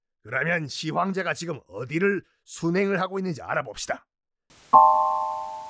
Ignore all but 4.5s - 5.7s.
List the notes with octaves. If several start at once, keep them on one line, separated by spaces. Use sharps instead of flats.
D#5 G5 A5 C6 C#6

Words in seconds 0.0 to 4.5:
그러면 시황제가 지금 어디를 순행을 하고 있는지 알아봅시다.